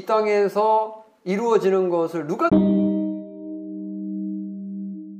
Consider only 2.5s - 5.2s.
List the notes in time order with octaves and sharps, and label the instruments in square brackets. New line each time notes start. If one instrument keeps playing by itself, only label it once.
[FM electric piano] G3 D#4